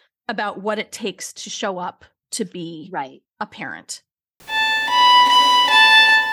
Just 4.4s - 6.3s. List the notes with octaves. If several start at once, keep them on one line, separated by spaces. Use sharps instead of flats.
A5
B5
B5
A5